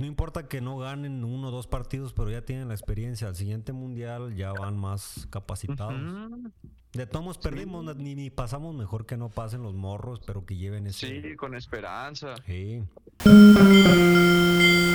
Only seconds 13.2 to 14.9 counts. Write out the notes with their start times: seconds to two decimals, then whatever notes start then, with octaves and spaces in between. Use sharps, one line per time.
13.26 G#3 F6
13.56 G3
13.71 C7 G7
13.85 F3
14.15 F6
14.60 C7 G7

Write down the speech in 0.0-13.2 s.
No importa que no ganen uno o dos partidos, pero ya tienen la experiencia. Al siguiente mundial ya van más capacitados. mm, De todos perdimos, ni, ni pasamos mejor que no pasen los morros, pero que lleven ese. sí, con esperanza, Sí.